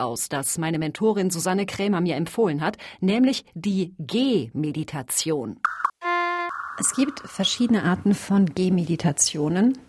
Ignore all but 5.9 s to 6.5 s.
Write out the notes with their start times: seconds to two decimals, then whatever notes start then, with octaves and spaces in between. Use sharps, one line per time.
6.03 F4